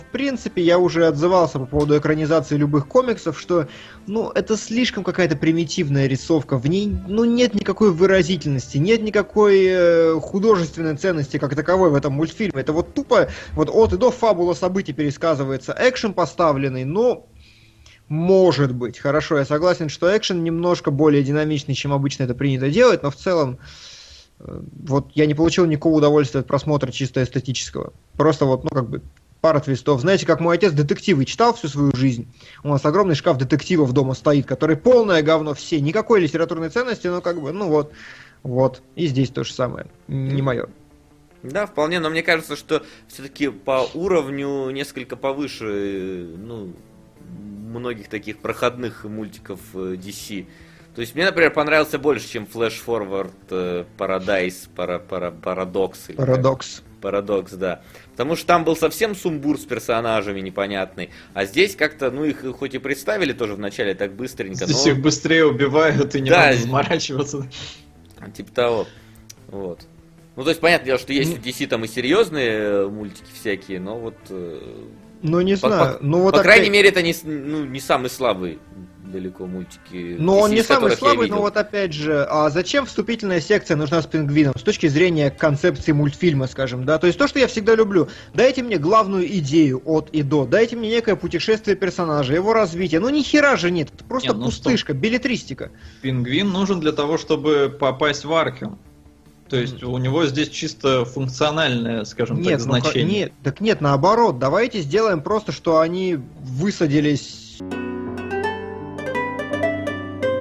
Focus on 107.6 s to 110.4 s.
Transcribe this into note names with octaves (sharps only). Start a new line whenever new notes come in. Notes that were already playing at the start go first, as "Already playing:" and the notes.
Already playing: F#2 F#3
B3 F#4
F#1
F#4
G4
G3 A4
D3
D5
C5
C4 B4
D5
G2 D5
E5
F#3 D5
B2 C5